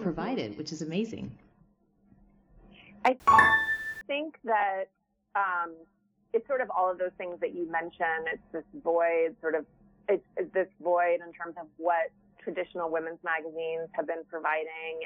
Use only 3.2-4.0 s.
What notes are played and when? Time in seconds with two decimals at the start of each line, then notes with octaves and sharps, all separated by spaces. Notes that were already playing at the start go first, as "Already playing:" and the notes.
3.27 C#6
3.33 A5
3.38 A6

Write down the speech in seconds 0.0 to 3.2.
provide it, which is amazing. I